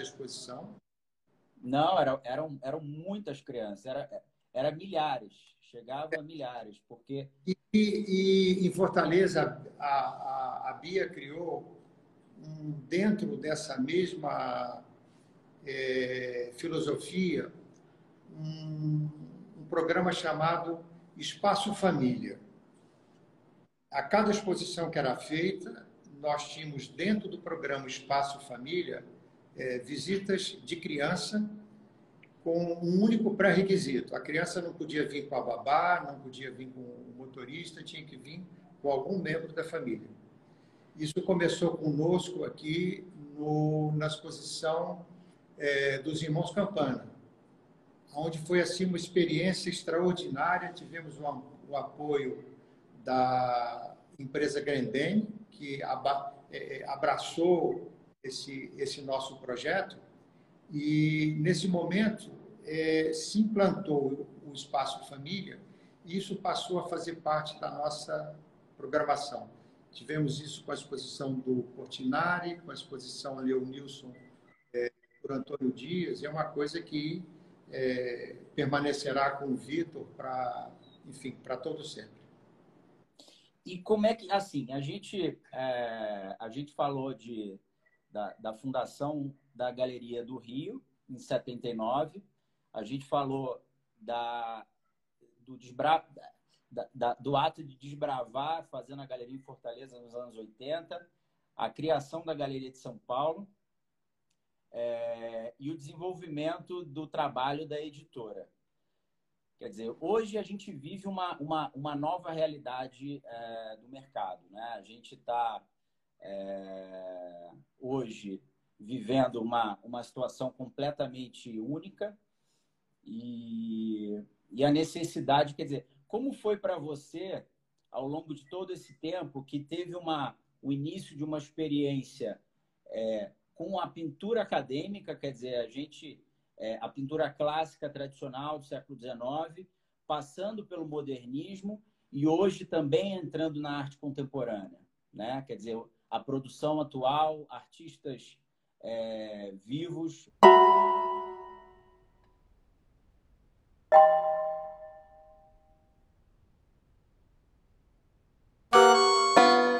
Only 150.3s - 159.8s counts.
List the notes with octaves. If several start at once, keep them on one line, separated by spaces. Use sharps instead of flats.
F#4 E5 A#5 B5
D#5 G5 C6
A#3 G4 B4 F#5 D6 F#6
C#6
B3 F4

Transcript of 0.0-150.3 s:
exposição. Não, eram, eram, eram muitas crianças, era, era milhares, chegava a milhares, porque... E, e, e em Fortaleza, a, a, a Bia criou, um, dentro dessa mesma é, filosofia, um, um programa chamado Espaço Família. A cada exposição que era feita, nós tínhamos dentro do programa Espaço Família é, visitas de criança com um único pré-requisito. A criança não podia vir com a babá, não podia vir com o motorista, tinha que vir com algum membro da família. Isso começou conosco aqui no, na exposição é, dos Irmãos Campana, onde foi assim uma experiência extraordinária. Tivemos o, o apoio da empresa Grendene, que é, é abraçou esse, esse nosso projeto e, nesse momento, é, se implantou o Espaço Família e isso passou a fazer parte da nossa programação. Tivemos isso com a exposição do Portinari, com a exposição Leonilson é, por Antônio Dias, é uma coisa que é, permanecerá com o Vitor para, enfim, para todo sempre. E como é que, assim, a gente, é, a gente falou de, da, da fundação da Galeria do Rio, em 79. A gente falou da, do, desbra... da, da, do ato de desbravar, fazendo a Galeria em Fortaleza nos anos 80, a criação da Galeria de São Paulo é... e o desenvolvimento do trabalho da editora. Quer dizer, hoje a gente vive uma, uma, uma nova realidade é, do mercado. Né? A gente está é, hoje vivendo uma, uma situação completamente única e, e a necessidade, quer dizer, como foi para você, ao longo de todo esse tempo, que teve uma, o início de uma experiência é, com a pintura acadêmica, quer dizer, a gente, é, a pintura clássica tradicional do século XIX, passando pelo modernismo e hoje também entrando na arte contemporânea, né? Quer dizer, a produção atual, artistas é, vivos.